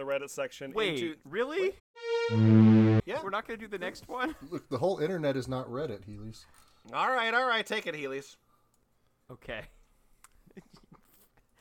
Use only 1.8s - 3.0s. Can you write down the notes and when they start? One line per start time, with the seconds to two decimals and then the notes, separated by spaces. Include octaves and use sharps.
1.94 A#4
2.28 A2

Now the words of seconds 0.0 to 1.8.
Reddit section. Wait, into... really?